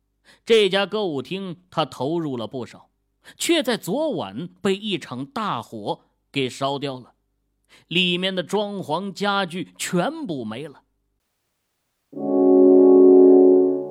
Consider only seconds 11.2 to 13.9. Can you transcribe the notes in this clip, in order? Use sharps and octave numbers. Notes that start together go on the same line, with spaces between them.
D3 G#3 C#4 F#4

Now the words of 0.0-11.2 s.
这家歌舞厅他投入了不少，却在昨晚被一场大火给烧掉了。里面的装潢家具全部没了，